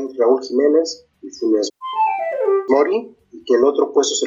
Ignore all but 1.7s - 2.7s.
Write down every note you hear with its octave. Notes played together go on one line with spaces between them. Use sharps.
C6
A5
G5
E5
C5
A4
G4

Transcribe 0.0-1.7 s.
ir Raúl Jiménez y Funes